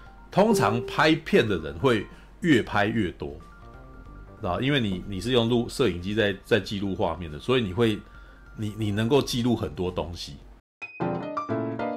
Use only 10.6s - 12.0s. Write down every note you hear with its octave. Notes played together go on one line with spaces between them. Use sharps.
D#7
E1 D3 F3 C4 D4 G5
D4 D#5
D6
A#2 C#3 A3 E4
A#3 D4 B4 D#5 F5